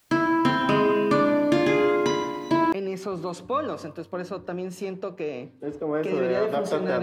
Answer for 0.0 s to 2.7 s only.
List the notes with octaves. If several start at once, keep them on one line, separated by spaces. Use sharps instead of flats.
E4
C4
G#3
D4
F4
G#4
B5
E4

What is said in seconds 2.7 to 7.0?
en esos dos polos. Entonces, por eso también siento que, Es como que eso de debería de a en-